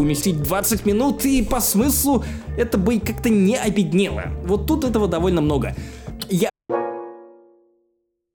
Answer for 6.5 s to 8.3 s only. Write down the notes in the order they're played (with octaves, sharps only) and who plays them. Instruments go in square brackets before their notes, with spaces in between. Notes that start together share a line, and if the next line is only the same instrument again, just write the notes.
[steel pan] F4 A#4 B4 C#5 D5 G#5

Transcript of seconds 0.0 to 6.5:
уместить 20 минут, и по смыслу это бы как-то не обеднело. Вот тут этого довольно много я